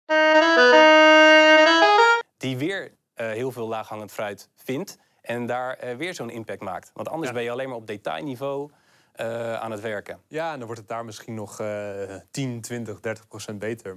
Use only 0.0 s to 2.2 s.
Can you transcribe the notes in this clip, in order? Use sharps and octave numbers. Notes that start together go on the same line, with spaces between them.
D#4
D#4
E4
B3
D#4
D#4
E4
G#4
A#4